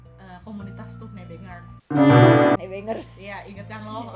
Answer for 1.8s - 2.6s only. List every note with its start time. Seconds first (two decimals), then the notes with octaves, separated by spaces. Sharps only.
1.90 D3
1.97 C#3 D4
2.10 B2
2.22 A2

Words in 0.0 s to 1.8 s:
uh, komunitas tuh Nebengers.